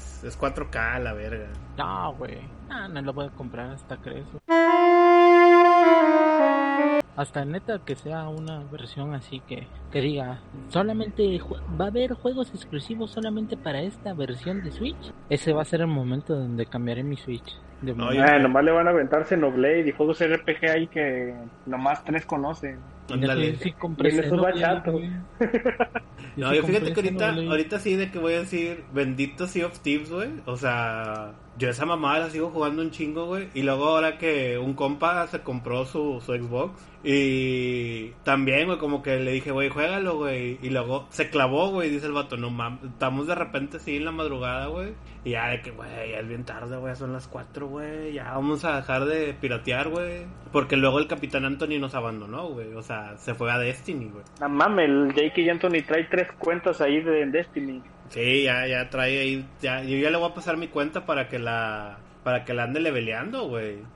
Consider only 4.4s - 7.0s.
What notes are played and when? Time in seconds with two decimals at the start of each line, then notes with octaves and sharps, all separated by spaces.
4.50 E4
4.68 F4
5.64 F4
5.83 E4
6.01 D#4
6.40 C#4
6.78 D4